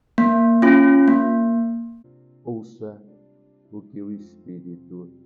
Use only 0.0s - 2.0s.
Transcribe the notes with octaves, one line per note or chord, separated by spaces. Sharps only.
A#3
C#4 F4
A#3